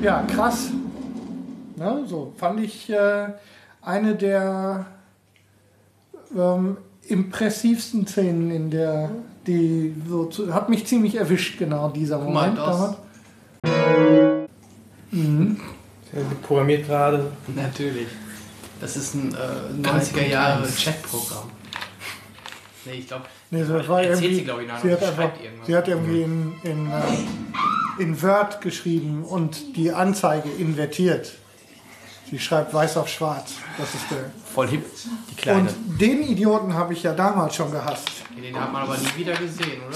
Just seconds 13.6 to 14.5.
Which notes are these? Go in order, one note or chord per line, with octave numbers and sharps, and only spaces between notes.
D#3 E3 A#3 B4 C#5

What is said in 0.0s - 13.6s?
Ja, krass. Ne, so fand ich äh, eine der ähm, impressivsten Szenen in der, die so zu, hat mich ziemlich erwischt, genau dieser Moment. das- damals.